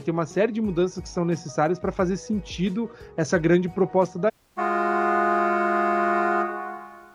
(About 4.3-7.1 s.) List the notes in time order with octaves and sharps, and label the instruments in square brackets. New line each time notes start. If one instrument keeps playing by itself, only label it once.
[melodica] G#3 F4 F#4 F#5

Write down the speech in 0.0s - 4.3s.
Tem uma série de mudanças que são necessárias para fazer sentido essa grande proposta da